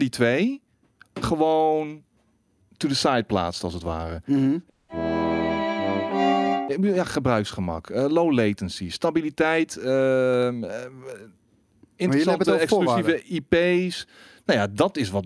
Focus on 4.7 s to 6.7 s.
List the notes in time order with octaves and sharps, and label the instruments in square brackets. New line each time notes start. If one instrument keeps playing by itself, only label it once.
[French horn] E2 [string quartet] G3 G#3 E4
[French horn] G2
[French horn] G3 [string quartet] C#4 G4 F5